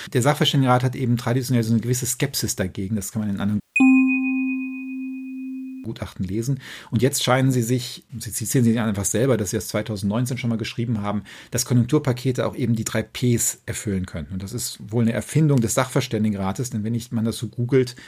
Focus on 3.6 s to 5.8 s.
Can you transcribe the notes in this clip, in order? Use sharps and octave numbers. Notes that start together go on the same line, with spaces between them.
C4 D#7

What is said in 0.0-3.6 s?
Der Sachverständigenrat hat eben traditionell so eine gewisse Skepsis dagegen, das kann man in anderen